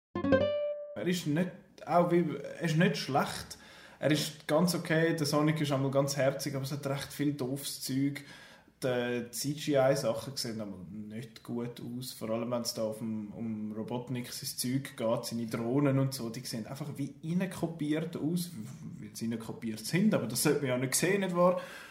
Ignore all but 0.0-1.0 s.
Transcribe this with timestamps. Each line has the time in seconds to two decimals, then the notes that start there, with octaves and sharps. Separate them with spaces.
0.15 F4
0.24 C#4
0.32 C5
0.40 D5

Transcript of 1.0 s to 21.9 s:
Er ist nicht, auch wie, er ist nicht schlecht. Er ist ganz okay. Der Sonic ist einmal ganz herzig, aber es hat recht viel doofes Zeug die CGI-Sachen sehen aber nicht gut aus. Vor allem, wenn es da auf dem, um Robotnik sein Zeug geht, seine Drohnen und so, die sehen einfach wie kopiert aus, weil sie kopiert sind, aber das sollte man ja nicht sehen, nicht wahr?